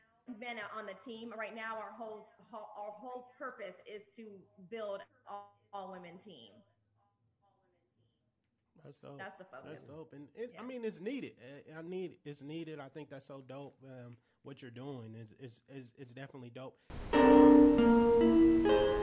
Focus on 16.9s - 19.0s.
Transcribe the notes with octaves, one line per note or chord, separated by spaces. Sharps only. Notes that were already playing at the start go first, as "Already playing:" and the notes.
C4 D4 A4 A#4
A#3
E4
G#4 C5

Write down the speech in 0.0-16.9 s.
men on the team right now our whole our whole purpose is to build all, all women team That's dope. That's the focus. That's dope, and it, yeah. I mean, it's needed. I need it's needed. I think that's so dope. Um, what you're doing is is, is is definitely dope.